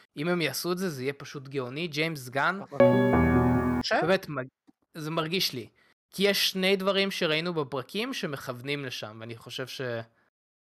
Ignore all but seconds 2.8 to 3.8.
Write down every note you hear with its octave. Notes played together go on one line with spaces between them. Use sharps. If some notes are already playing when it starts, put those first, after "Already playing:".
Already playing: B2 C#5
G3
E2
B2
B2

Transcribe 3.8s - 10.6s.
באמת, זה מרגיש לי. כי יש שני דברים שראינו בפרקים שמכוונים לשם, ואני חושב ש...